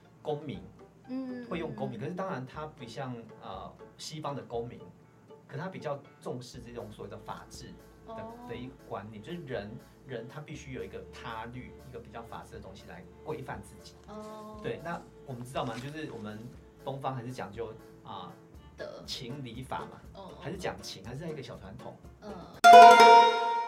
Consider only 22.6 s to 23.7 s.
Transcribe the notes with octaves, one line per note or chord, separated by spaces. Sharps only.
F5
B4
A#4
F5
A#4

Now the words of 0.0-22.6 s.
公民，嗯，会用公民，可是当然他不像呃西方的公民。可他比较重视这种所谓的法治 的、oh. 的一个观念，就是人人他必须有一个他律，一个比较法治的东西来规范自己。哦，oh. 对，那我们知道吗？就是我们东方还是讲究啊，德情理法嘛，哦，oh. 还是讲情，还是在一个小传统。嗯，oh.